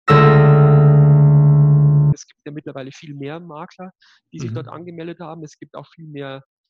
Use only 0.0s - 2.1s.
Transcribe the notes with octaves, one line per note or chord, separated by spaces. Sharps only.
C#2 D3 A3 E6 A#6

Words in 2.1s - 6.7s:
Es gibt ja mittlerweile viel mehr Makler, die sich mhm. dort angemeldet haben. Es gibt auch viel mehr